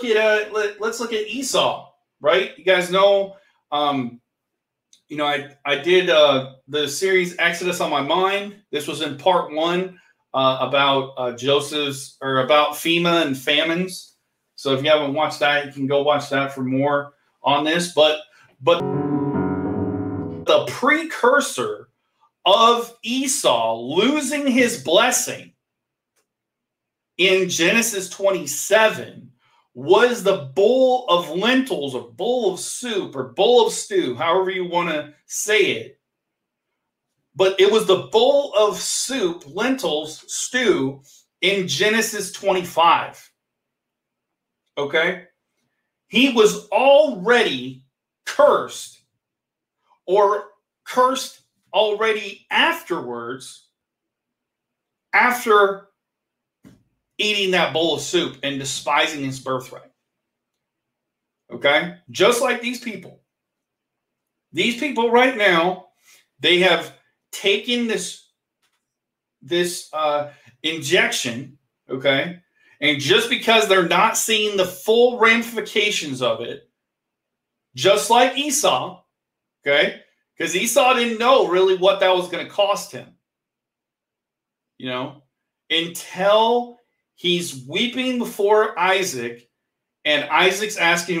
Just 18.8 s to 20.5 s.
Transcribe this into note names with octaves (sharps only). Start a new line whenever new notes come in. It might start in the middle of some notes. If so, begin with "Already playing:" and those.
Already playing: C#3 F#3
D3
C#3
F#2
G#2
F#2
E2